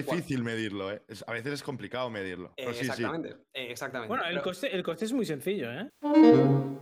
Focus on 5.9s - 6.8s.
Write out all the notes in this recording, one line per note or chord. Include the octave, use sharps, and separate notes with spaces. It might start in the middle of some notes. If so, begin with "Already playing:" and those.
D4
D#4
A#3
C3
C#3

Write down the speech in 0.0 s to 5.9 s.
es difícil ¿cuál? medirlo, ¿eh? Es, a veces es complicado medirlo. Eh, sí, exactamente. Sí. Eh, exactamente. Bueno, el, pero... coste, el coste es muy sencillo, ¿eh?